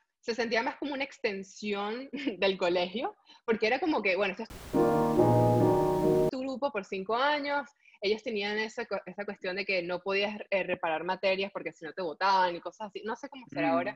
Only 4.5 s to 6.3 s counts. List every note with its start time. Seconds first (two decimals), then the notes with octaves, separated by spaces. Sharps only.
4.73 D#3 A#3 D4 F4
5.17 A#2 F3 B3 D#4 G#4
5.59 D#3 F#3 D4
6.02 D#3 A#3 D#4 F#4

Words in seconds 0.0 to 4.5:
se sentía más como una extensión del colegio, porque era como que, bueno, este es